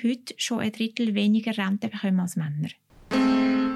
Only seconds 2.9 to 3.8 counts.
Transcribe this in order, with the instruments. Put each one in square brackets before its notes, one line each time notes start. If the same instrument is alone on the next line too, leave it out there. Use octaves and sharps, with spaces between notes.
[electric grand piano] G#3 A3 C4